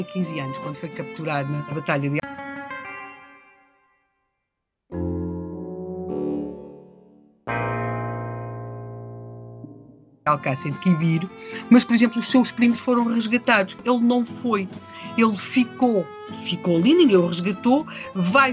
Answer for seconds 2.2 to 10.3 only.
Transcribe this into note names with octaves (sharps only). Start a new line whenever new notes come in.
C#4
C#4
C#4
C5
G4
F2 C4 D#4 F4
F#3
D2 G#4 B4
A#1 A#2 C4 D#4 B4 G#5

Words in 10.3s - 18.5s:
Alcácer de Quibir, mas, por exemplo, os seus primos foram resgatados. Ele não foi. Ele ficou, ficou ali, ninguém o resgatou, vai